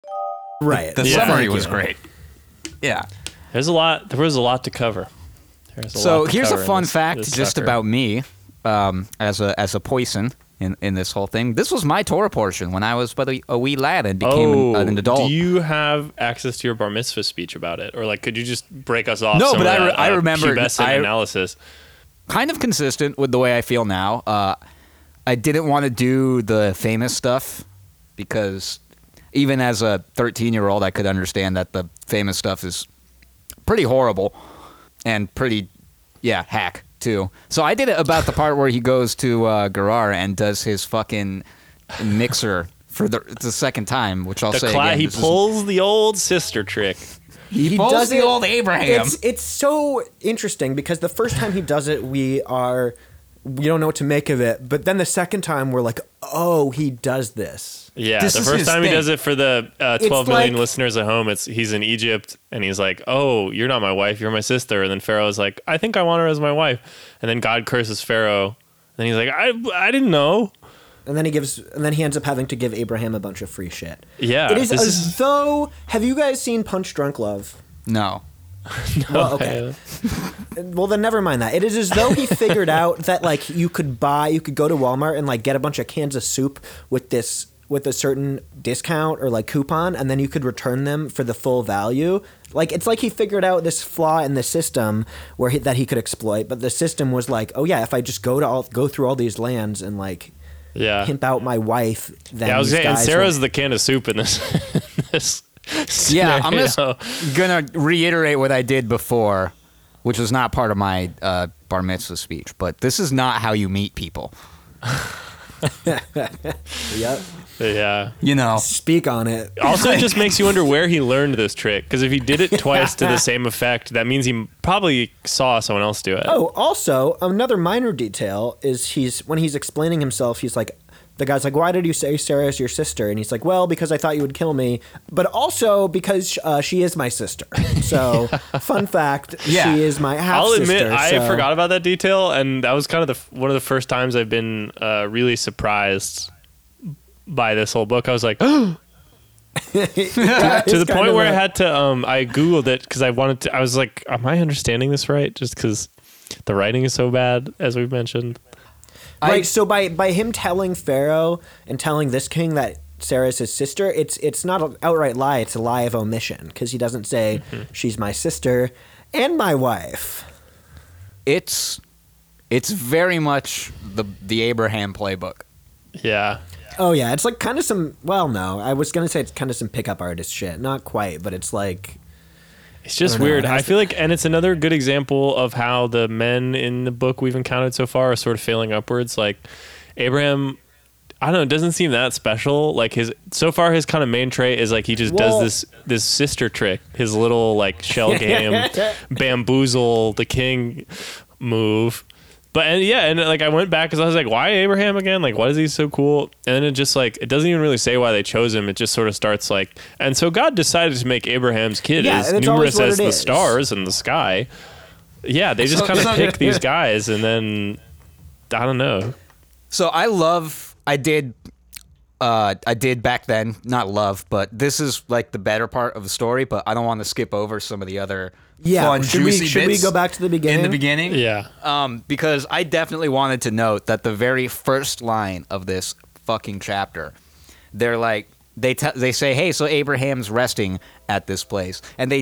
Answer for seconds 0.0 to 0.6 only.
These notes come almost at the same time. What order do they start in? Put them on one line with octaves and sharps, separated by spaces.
D5 G5 D#6 F5